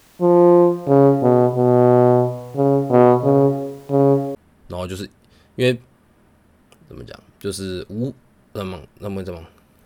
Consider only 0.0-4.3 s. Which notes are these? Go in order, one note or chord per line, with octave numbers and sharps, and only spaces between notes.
F3
C#3
B2
B2
C#3
B2
C#3
C#3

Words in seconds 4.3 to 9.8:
然后就是因为怎么讲，就是无。那么，那么怎么，